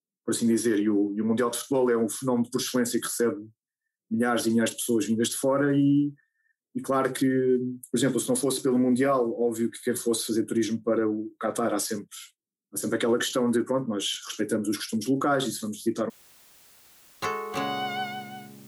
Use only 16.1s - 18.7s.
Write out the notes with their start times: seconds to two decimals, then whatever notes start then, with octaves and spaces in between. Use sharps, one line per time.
17.22 G#3 F#4 A4
17.54 A#2 C#3 G#3 F#5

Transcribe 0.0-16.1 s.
por assim dizer, e o, e o, Mundial de Futebol é um fenómeno por excelência que recebe milhares e milhares de pessoas vindas de fora e, e claro que, por exemplo, se não fosse pelo Mundial, óbvio que quem fosse fazer turismo para o Qatar há sempre, há sempre aquela questão de, pronto, nós respeitamos os costumes locais e se vamos visitar